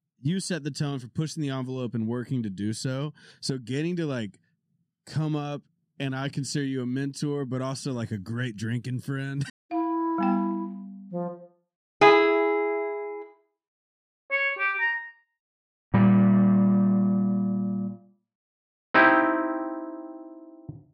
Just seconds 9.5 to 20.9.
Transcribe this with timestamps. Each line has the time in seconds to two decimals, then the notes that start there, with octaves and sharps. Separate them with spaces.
9.71 E4 F5
10.18 G3 B3 G5
11.11 F3
12.01 E4 G#4
14.31 C#5
14.59 G4
14.80 A#5
15.94 A#2 G3
18.94 C4 D#4 E4 G4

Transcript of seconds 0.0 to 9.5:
you set the tone for pushing the envelope and working to do so. So getting to like come up and I consider you a mentor, but also like a great drinking friend.